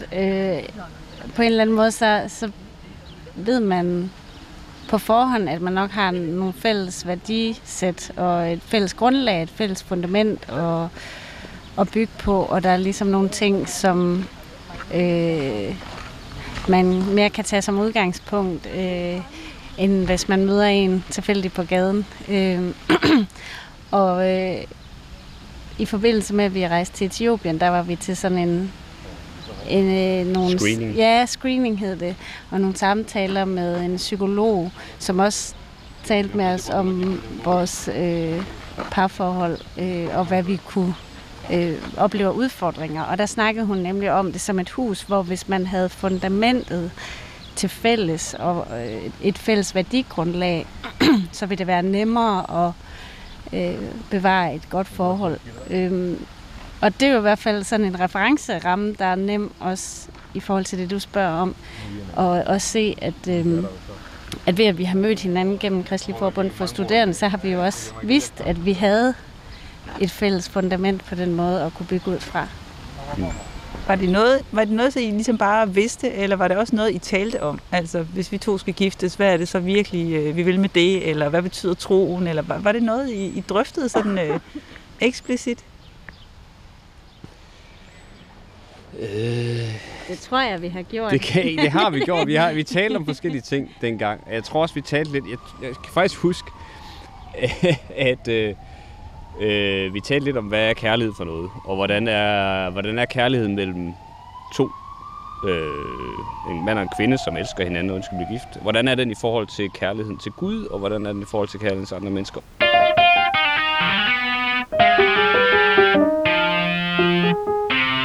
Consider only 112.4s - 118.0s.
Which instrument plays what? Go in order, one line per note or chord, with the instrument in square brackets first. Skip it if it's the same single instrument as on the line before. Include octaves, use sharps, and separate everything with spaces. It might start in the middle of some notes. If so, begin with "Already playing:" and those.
[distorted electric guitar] F4 [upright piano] D5
[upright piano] F5
D#5
[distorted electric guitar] F4 [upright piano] F5
[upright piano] G5
[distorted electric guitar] D#4
D4
D#4
F3
G3
G#3
B3
[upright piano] D#5
[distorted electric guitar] G#3 [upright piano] F5
[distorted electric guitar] B3 [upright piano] G4
[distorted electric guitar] G#3
[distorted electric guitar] G3 [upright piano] G#4
[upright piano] B4
G#4
G4
D4
D#4
[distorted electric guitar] F3
[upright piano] F4
G#4
G#4
[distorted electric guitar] C3